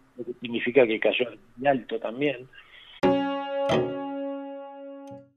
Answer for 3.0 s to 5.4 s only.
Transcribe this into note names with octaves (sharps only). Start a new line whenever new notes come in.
F#3 C#4
D2 D#3 E5